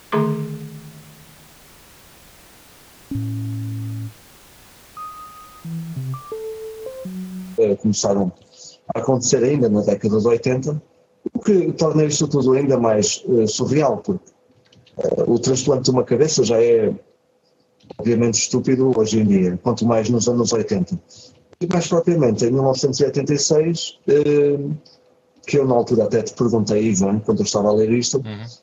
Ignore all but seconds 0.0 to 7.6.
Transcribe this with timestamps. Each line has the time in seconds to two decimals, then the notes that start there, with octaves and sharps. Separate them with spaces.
0.12 D3 D#3 A3 G#4 C6 D6
3.11 A2 C#4
4.97 D#6
5.65 E3
5.96 C3
6.14 D6
6.32 A4
6.86 C5
7.05 F#3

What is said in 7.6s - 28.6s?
começaram a acontecer ainda na década de 80, o que torna isto tudo ainda mais surreal, porque Uh, o transplante de uma cabeça já é obviamente estúpido hoje em dia, quanto mais nos anos 80. E mais propriamente em 1986, uh, que eu na altura até te perguntei, Ivan, quando eu estava a ler isto, uhum.